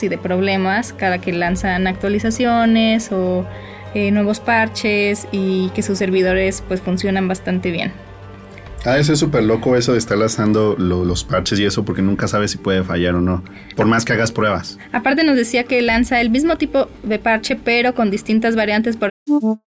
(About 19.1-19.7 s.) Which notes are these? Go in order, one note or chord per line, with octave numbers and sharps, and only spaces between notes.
D4
A3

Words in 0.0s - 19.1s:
y de problemas cada que lanzan actualizaciones o eh, nuevos parches y que sus servidores pues funcionan bastante bien. Ah, eso es súper loco eso de estar lanzando lo- los parches y eso porque nunca sabes si puede fallar o no. Por más que hagas pruebas. Aparte nos decía que lanza el mismo tipo de parche, pero con distintas variantes, por